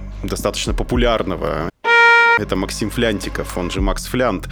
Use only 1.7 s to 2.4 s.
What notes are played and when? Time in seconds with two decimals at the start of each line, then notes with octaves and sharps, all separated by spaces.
1.86 A#4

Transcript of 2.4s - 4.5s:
Это Максим Флянтиков, он же Макс Флянт.